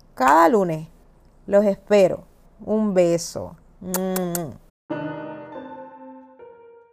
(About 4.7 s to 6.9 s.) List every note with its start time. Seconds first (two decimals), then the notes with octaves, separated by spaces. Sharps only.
4.90 F1 D#3 D4 D#5 A#5 F#6
5.52 C4 A5
6.39 A#4